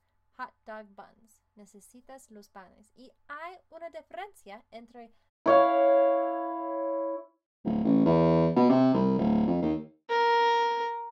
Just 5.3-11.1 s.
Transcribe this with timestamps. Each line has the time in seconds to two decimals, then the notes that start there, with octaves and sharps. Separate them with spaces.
5.46 E4 C#5 F5
7.64 D1
7.85 A1
8.06 E2
8.56 B2
8.69 C3
8.94 C2
9.18 D1
9.47 F2
9.62 D#2
10.10 A#4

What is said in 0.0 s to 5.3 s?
Hot dog buns. Necesitas los panes. Y hay una diferencia entre